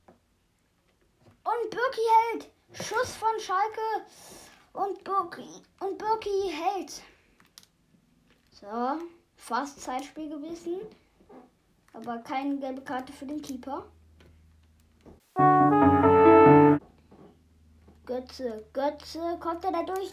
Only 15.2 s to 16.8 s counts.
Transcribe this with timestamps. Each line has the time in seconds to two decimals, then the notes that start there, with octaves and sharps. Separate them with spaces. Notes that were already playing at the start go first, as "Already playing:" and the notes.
15.38 D3 F#4
15.60 D3
15.71 G#4
15.82 F#2
16.03 F#2 A4
16.25 E4
16.46 D3